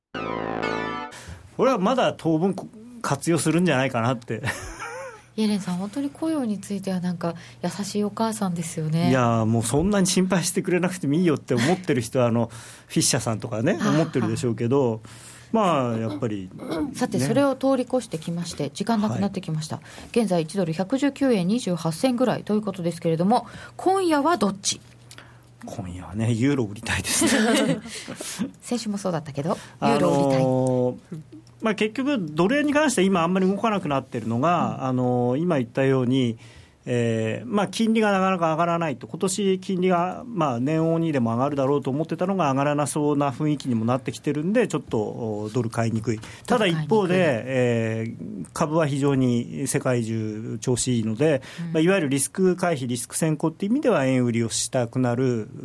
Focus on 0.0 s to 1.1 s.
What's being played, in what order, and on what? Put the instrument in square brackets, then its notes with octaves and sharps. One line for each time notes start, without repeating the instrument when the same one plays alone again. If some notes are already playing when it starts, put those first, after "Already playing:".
[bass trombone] A1 [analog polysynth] B3 C4
[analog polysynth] B3 D4 A4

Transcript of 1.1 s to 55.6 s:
これはまだ当分活用するんじゃないかなって。イエレンさん、本当に雇用については、なんか優しいお母さんですよねいやもうそんなに心配してくれなくてもいいよって思ってる人は、あのフィッシャーさんとかね、思ってるでしょうけど。まあやっぱり、さて、それを通り越してきまして、時間なくなってきました、は い、現在1ドル119円28銭ぐらいということですけれども、今夜はどっち？今夜はね、ユーロ売りたいですね。先週もそうだったけど、ユーロ売りたい。あのーまあ、結局、ドル円に関して今、あんまり動かなくなっているのが、うん、あの今言ったように、えーまあ、金利がなかなか上がらないと、今年金利が、まあ、年王にでも上がるだろうと思ってたのが上がらなそうな雰囲気にもなってきてるんで、ちょっとドル買いにくい、ただ一方で、えー、株は非常に世界中調子いいので、うん、まあ、いわゆるリスク回避、リスク先行っていう意味では、円売りをしたくなる